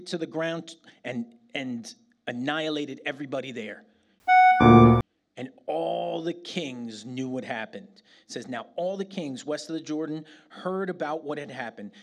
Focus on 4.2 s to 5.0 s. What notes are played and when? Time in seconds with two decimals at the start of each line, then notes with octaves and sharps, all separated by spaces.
4.28 F#5
4.60 D2 A#2 D6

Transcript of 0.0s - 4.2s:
it to the ground, and, and annihilated everybody there